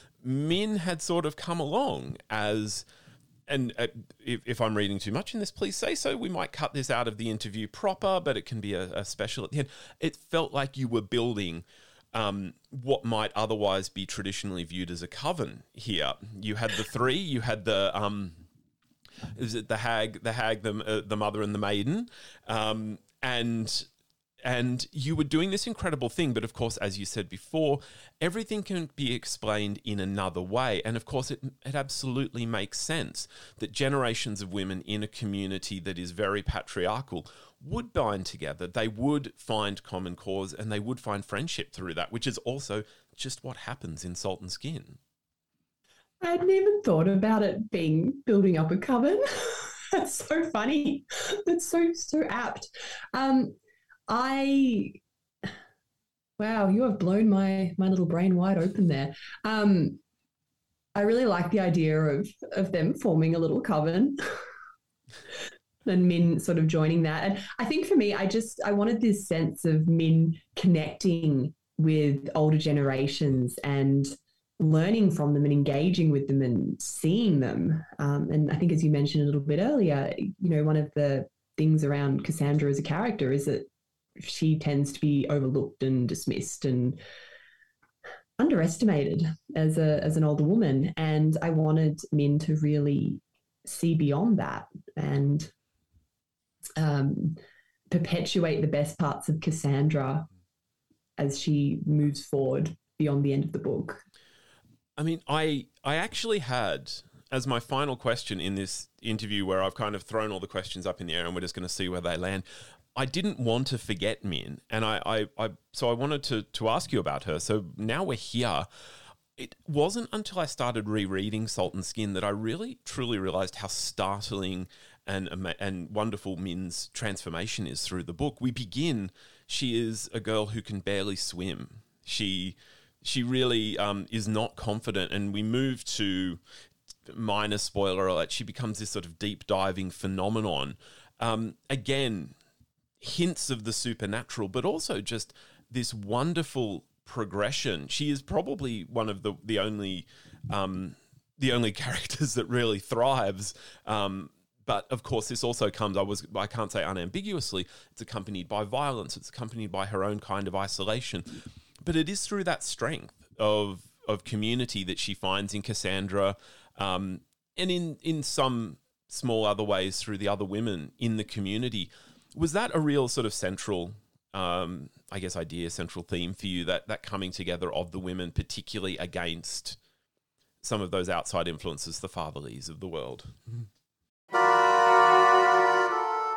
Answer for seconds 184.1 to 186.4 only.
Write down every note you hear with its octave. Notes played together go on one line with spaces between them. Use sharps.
F4 F#4 A#4 D5 B5
A4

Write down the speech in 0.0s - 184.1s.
Min had sort of come along as. And uh, if, if, I'm reading too much in this, please say so. We might cut this out of the interview proper, but it can be a, a special at the end. It felt like you were building um, what might otherwise be traditionally viewed as a coven here. You had the three, you had the um, is it the hag, the hag, the uh, the mother, and the maiden, um, and and you were doing this incredible thing but of course as you said before everything can be explained in another way. And of course it, it absolutely makes sense that generations of women in a community that is very patriarchal would bind together. They would find common cause and they would find friendship through that which is also just what happens in salt and skin I hadn't even thought about it being building up a coven. That's so funny. That's so so apt. Um, I wow, you have blown my my little brain wide open there. Um, I really like the idea of of them forming a little coven. and Min sort of joining that. And I think for me, I just I wanted this sense of Min connecting with older generations and learning from them and engaging with them and seeing them. Um, and I think, as you mentioned a little bit earlier, you know, one of the things around Cassandra as a character is that she tends to be overlooked and dismissed and underestimated as a as an older woman and I wanted Min to really see beyond that and um, perpetuate the best parts of Cassandra as she moves forward beyond the end of the book. I mean, I I actually had as my final question in this interview where I've kind of thrown all the questions up in the air and we're just going to see where they land. I didn't want to forget Min, and I, I, I so I wanted to to ask you about her. So now we're here. It wasn't until I started rereading Salt and Skin that I really truly realized how startling and and wonderful Min's transformation is through the book. We begin; she is a girl who can barely swim. She she really um, is not confident, and we move to minor spoiler alert. She becomes this sort of deep diving phenomenon. Um, again, hints of the supernatural, but also just this wonderful progression. She is probably one of the the only um, the only characters that really thrives. Um, but of course, this also comes. I was I can't say unambiguously. It's accompanied by violence. It's accompanied by her own kind of isolation. But it is through that strength of of community that she finds in Cassandra, um, and in in some small other ways through the other women in the community. Was that a real sort of central um, I guess, idea, central theme for you that that coming together of the women, particularly against some of those outside influences, the Father Lees of the world.